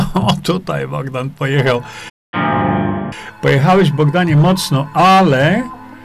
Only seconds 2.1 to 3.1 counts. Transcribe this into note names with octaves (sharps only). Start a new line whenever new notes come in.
D2 G2 A#2 F3